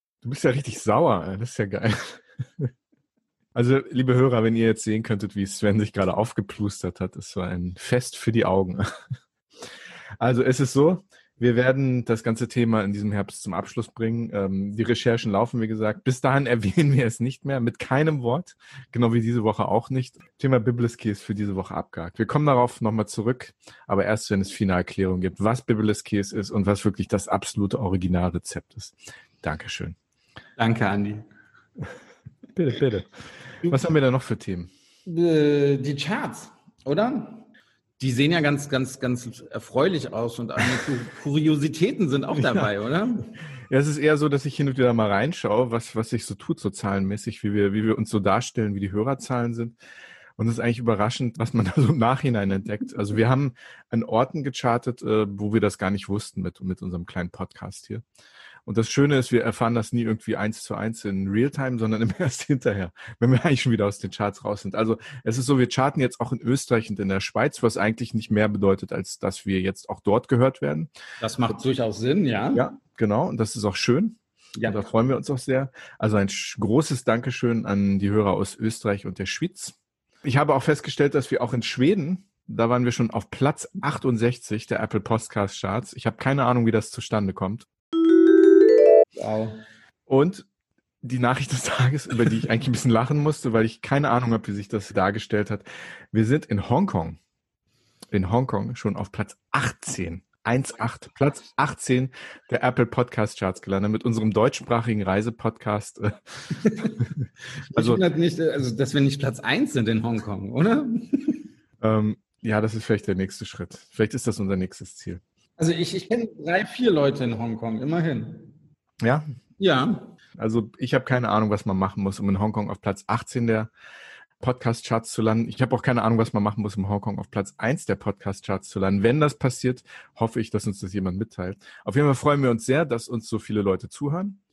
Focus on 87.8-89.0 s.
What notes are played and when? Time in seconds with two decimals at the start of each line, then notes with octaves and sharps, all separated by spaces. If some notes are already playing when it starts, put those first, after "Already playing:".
87.93 E4
88.05 E4
88.09 F#4
88.27 G4
88.38 F#4
88.44 G4
88.61 A4
88.69 B4
88.78 D5
88.86 E5